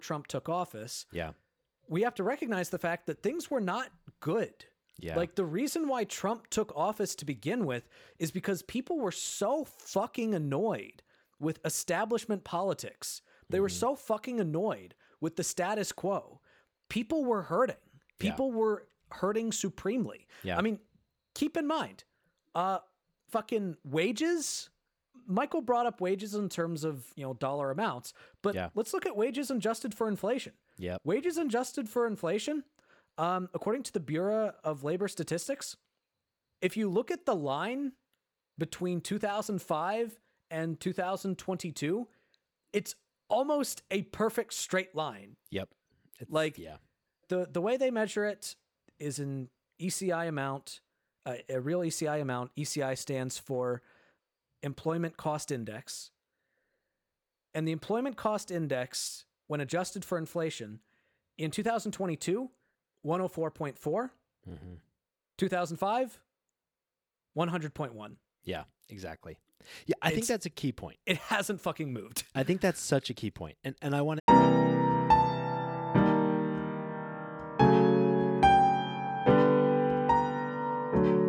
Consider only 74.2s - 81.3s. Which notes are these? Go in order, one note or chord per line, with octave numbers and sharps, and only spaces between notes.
C3 E3 G3 A#3 A#5
A5
D#3 G3 A#3
C#3 F#3 A3 G#5
G5
D3 G3 B3
A#5
D3 F#3 A3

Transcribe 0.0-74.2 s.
Trump took office, Yeah. We have to recognize the fact that things were not good. Yeah. Like the reason why Trump took office to begin with is because people were so fucking annoyed with establishment politics. They were so fucking annoyed with the status quo. People were hurting. Yeah. People were hurting supremely. Yeah. I mean, keep in mind, uh fucking wages Michael brought up wages in terms of, you know, dollar amounts, but Yeah. let's look at wages adjusted for inflation. Yep. Wages adjusted for inflation, um, according to the Bureau of Labor Statistics, if you look at the line between 2005 and 2022, it's almost a perfect straight line. Yep. It's, Like- yeah. The the way they measure it is an ECI amount, uh, a real ECI amount. ECI stands for Employment Cost Index. And the Employment Cost Index, when adjusted for inflation, in 2022, 104.4. Mm-hmm. 2005, 100.1. Yeah. Exactly. Yeah. I think that's a key point. It hasn't fucking moved. I think that's such a key point. And and I want